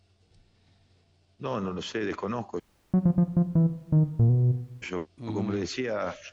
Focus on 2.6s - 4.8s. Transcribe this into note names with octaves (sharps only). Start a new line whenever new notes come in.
F#3
F3
F3
F3
E3
D#3
A#2
B2